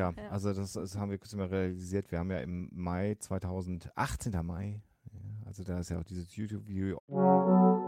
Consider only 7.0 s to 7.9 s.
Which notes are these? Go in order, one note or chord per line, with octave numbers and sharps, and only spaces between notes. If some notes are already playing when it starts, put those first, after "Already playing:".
C#3 F#3 C#4
F#3 B3 A4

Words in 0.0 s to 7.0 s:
ja, also das, das haben wir kurz mal realisiert. Wir haben ja im Mai 2018. Mai, ja, also da ist ja auch dieses YouTube-Video